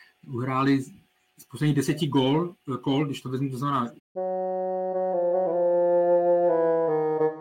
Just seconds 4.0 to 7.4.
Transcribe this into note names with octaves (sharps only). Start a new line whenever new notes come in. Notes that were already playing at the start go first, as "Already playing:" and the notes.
F#3
F#3
F3
F#3
E3
F3
E3
D#3
D#3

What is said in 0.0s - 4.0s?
uhráli z posledních deseti gol, kol, když to vezmu, to znamená